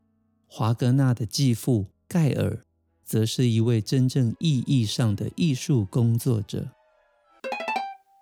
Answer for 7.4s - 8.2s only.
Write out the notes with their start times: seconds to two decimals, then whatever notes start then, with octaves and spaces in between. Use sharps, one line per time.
7.44 C5
7.52 G#5
7.60 E5
7.68 A5
7.76 G5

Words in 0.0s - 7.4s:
华格纳的继父盖尔则是一位真正意义上的艺术工作者。